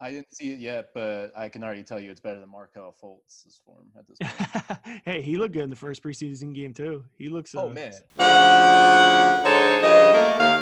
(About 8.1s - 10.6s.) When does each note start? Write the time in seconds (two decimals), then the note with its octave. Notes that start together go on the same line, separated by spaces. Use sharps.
8.19 D2 C#3 F3 D5 F#5
9.44 D3 G#3 D#4 A4 C5 C#5
9.83 G2 C#3 F3 G4 D#5
10.12 A3 A#3
10.39 D#2 F5